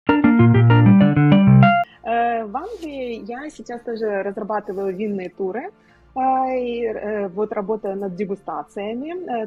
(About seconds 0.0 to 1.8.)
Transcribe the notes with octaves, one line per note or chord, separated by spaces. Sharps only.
D4 A#4
A#3 D4
A#2 F4
A#2 G4
D4 A#4
G3
D3 D5
D3
G3 D5
C3
F5